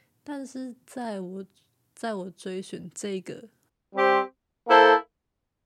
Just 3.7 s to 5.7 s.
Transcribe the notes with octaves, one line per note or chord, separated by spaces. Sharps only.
G3 C4 G4 C5
A#3 E4 A4 C5